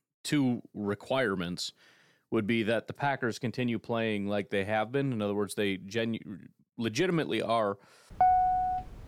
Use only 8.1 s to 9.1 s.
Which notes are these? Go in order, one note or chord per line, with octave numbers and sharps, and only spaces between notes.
F#5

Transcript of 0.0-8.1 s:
two requirements would be that the Packers continue playing like they have been. In other words, they genu- legitimately are